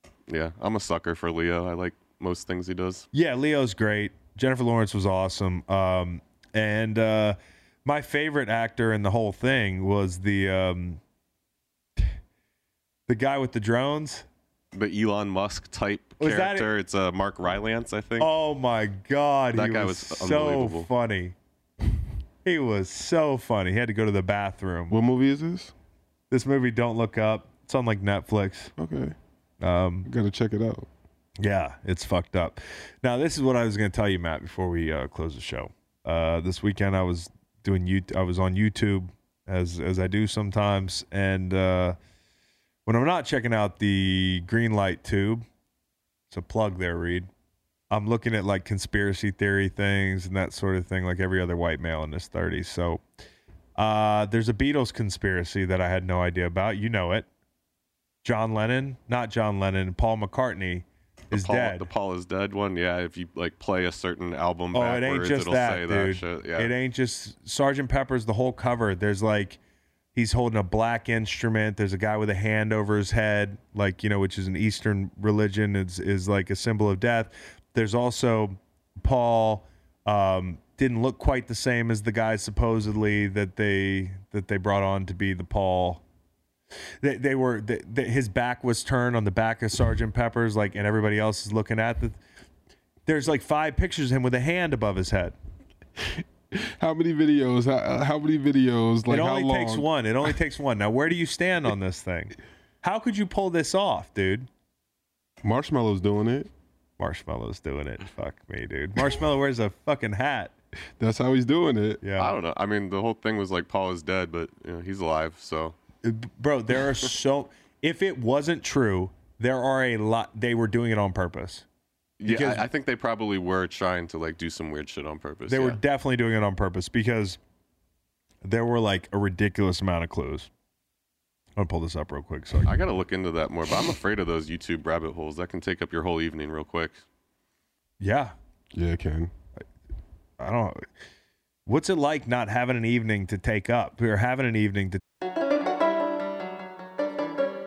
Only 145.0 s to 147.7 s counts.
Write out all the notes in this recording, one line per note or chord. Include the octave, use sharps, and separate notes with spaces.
F#3 F#4
E4
C#4
D4 D5
F#3
F#4 F#5
G3 E4 E5
D4
G3
F#3
F#3
F#3
G3 D4 D5
E3 D4 D5
G3 C#4 C#5